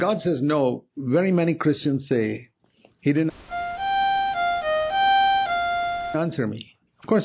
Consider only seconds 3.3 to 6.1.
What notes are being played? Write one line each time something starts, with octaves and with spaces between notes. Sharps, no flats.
F5
G5
F5
D#5
G5
F5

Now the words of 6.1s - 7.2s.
answer me. Of course